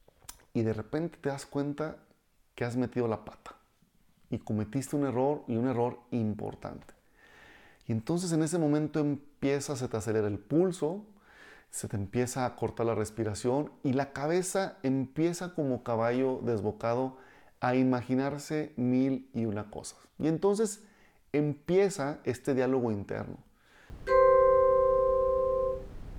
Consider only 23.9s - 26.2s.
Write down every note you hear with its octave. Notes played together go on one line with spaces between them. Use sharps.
G4 B4 C5 C6